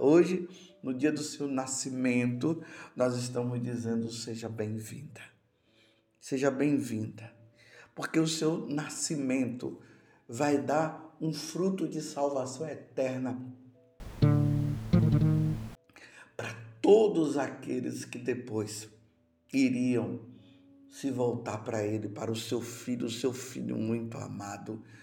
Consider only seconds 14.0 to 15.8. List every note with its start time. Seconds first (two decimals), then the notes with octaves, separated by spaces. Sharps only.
14.22 A2 D3
14.93 A2 F3
15.02 D#3
15.12 D3
15.21 D#3